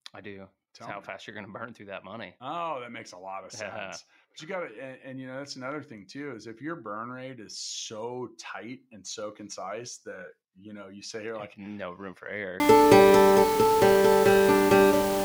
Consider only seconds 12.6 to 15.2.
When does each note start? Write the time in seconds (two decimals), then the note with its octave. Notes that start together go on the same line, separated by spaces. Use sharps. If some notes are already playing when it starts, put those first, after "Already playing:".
Already playing: D4
12.69 A4
12.92 G3
13.14 A4
13.37 A4
13.60 A4
13.82 G3
14.04 A4
14.26 G3
14.48 D4
14.71 G3
14.93 G3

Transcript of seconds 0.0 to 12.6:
I do. Tell how me. fast you're going to burn through that money. Oh, that makes a lot of sense. but you got to, and, and you know, that's another thing too. Is if your burn rate is so tight and so concise that you know you say here like Like no room for error.